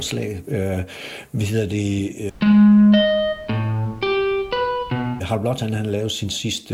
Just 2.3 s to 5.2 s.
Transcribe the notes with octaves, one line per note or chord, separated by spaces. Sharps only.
G#3
D#5
A2
G4
B4
B2